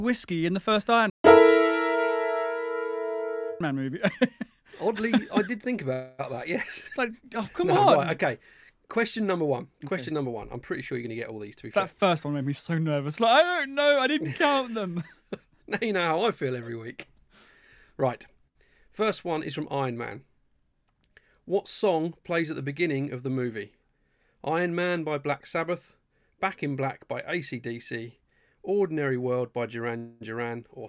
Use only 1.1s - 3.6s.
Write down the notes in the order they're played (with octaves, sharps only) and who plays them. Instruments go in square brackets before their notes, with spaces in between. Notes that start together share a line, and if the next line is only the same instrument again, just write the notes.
[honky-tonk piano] E4 A4 A#4 E5